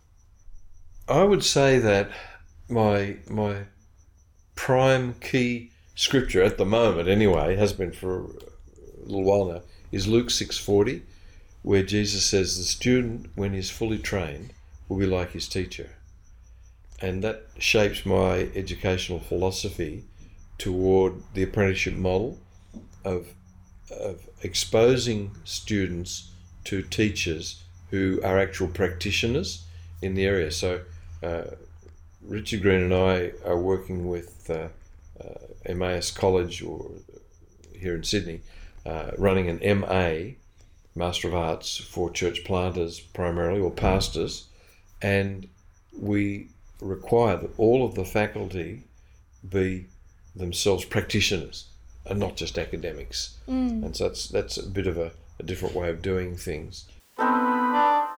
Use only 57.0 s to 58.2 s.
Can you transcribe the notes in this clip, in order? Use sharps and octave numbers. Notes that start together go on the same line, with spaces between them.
B3 C4 D#4 A4 B4 B5
D4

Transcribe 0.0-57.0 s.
I would say that my my prime key scripture at the moment, anyway, has been for a little while now, is Luke six forty, where Jesus says the student, when he's fully trained, will be like his teacher, and that shapes my educational philosophy toward the apprenticeship model of of exposing students to teachers who are actual practitioners in the area. So, uh, Richard Green and I are working with uh, uh, Emmaus College or here in Sydney, uh, running an MA, Master of Arts for church planters primarily or pastors, and we require that all of the faculty be themselves practitioners and not just academics. And so that's that's a bit of a, a different way of doing things.